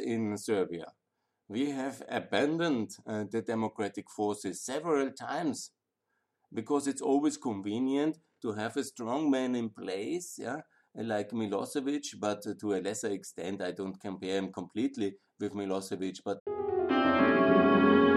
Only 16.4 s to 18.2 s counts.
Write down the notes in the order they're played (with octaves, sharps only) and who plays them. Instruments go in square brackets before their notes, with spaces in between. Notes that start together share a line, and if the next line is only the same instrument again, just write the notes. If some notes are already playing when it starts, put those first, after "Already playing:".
[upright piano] G#4
G4
F#4
F4
[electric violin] C4 [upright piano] D4 E4
[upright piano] C#4 D#4
[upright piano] G3 A3 [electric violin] C#4
[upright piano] G3 A3
F#3 G#3
B3
G#3 A#3
G#3 A#3
G#3 A#3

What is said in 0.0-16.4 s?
in Serbia. We have abandoned uh, the democratic forces several times because it's always convenient to have a strong man in place, yeah, like Milosevic, but to a lesser extent, I don't compare him completely with Milosevic, but